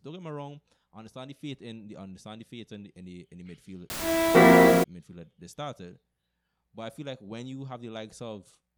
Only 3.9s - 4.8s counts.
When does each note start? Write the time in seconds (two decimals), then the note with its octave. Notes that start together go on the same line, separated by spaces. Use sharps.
4.01 E4
4.35 F3 A#3 C4 F#4 G4 A#4 B6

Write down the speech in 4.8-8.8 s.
midfield that they started. But I feel like when you have the likes of